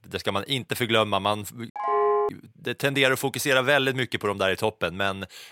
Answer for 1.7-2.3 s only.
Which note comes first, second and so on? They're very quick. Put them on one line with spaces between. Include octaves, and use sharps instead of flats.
G#5 C6 F5 G#4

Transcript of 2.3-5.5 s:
det tenderar att fokusera väldigt mycket på de där i toppen, men